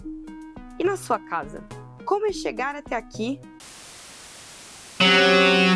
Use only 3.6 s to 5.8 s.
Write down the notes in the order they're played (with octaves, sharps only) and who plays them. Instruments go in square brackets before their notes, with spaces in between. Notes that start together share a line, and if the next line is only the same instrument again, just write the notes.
[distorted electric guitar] F#3 [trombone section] C4 C#4 G4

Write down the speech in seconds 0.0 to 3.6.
E na sua casa? Como é chegar até aqui